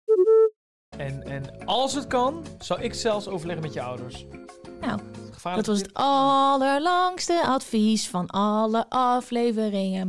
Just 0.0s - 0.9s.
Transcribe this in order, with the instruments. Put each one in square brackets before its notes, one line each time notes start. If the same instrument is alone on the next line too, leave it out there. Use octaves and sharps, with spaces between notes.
[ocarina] A4
F#4
A4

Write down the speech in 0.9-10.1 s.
En, en als het kan, zou ik zelfs overleggen met je ouders. nou, dat was het allerlangste advies van alle afleveringen.